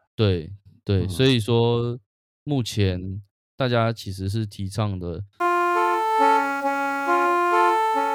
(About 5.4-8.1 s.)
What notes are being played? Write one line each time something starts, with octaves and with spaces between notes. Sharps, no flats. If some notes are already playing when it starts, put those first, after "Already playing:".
Already playing: F4
A4
C#4
C#4
F4
A4
C#4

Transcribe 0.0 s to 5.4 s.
对对，嗯。所以说目前大家其实是提倡的，